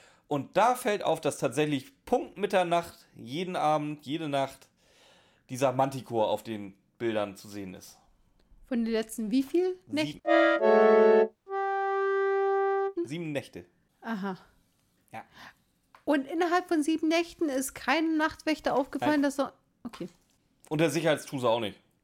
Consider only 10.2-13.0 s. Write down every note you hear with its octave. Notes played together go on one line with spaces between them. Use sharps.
E4 D5 D#5 F5
G#3 A3 F#4 A4 C#5 E5
G4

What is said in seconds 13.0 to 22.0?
Sieben, sieben Nächte. Aha. Ja. Und innerhalb von sieben Nächten ist kein Nachtwächter aufgefallen, Nein. dass er. Okay. Und der Sicherheitstuse auch nicht.